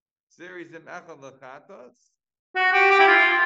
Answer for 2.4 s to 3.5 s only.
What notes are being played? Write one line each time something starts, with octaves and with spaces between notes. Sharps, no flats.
F#4
G4
G4
E4
F4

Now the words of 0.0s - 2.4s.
Seir is in Echad lechatos.